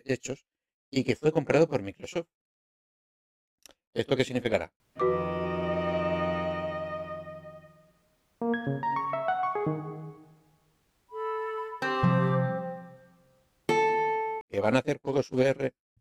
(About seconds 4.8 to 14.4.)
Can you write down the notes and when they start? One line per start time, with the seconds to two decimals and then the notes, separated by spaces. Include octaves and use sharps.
5.00 F2 D#3 F#4 B4 D#5 D6
8.42 A#3
8.54 G#6
8.67 C#3
8.83 A#5
8.96 C#6
9.13 E5
9.28 F#5
9.43 C#6
9.55 G#4
9.67 D#3
11.09 A4 B5
11.82 C4 G4 C5 D6
12.03 C3 F3 G3
13.69 A4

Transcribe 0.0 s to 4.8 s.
hechos, y que fue comprado por Microsoft. ¿Esto qué significará?